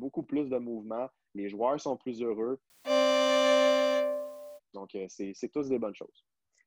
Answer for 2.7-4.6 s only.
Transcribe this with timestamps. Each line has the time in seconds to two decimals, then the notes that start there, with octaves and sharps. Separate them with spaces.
2.87 C4 D5